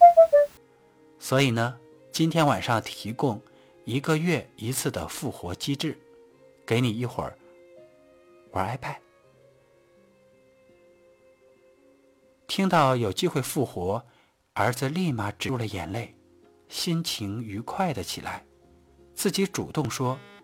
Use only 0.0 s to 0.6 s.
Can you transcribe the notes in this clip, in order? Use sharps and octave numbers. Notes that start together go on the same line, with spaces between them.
F5
E5
D5